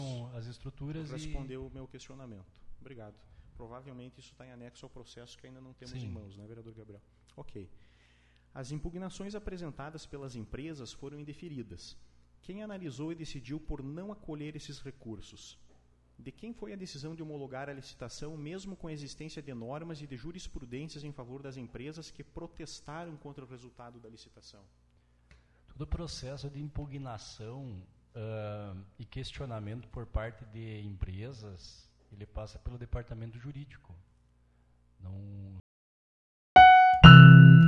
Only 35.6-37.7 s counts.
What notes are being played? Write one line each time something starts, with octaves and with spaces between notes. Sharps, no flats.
F#5
C3 E3 E6 F#6 F7